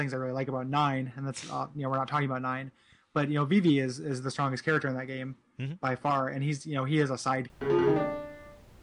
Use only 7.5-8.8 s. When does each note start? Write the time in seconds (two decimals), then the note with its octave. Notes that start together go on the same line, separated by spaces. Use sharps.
7.61 C#3
7.70 F3
7.79 C#3
7.87 D#3
7.96 D4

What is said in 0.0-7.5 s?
things I really like about nine, and that's uh, you know we're not talking about nine, but you know Vivi is is the strongest character in that game by far, and he's you know he is a side